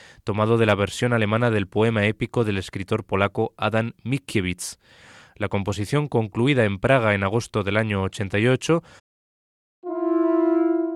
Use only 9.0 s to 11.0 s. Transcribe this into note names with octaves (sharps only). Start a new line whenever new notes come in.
E4 F4